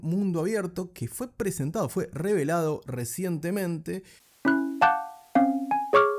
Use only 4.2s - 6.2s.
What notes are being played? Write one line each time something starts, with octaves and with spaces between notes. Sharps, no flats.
C#4 E4 F#6
F5 F#5 A5 D6 F#6 G6
C4 C#4 F5
G#5
G#4 C#5 C#6 D6 F6